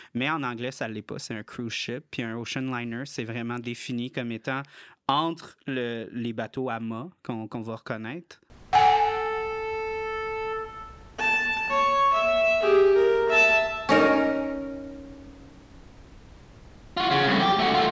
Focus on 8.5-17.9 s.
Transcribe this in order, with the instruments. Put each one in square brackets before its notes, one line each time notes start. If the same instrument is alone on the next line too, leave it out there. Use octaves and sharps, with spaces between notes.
[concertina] A4 [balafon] F#5 G#5
[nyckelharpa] A5
C#5
E5
G4 G#4
A#4
E5 A5
[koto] C#4 D#4 A#4
[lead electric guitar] F4 F#4
C#3
C2 A2
G4
A3 F#4
A3 F4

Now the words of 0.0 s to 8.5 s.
mais en anglais, ça ne l'est pas, c'est un cruise ship. Puis un ocean liner, c'est vraiment défini comme étant entre le- les bateaux à mât qu'on qu'on va reconnaître.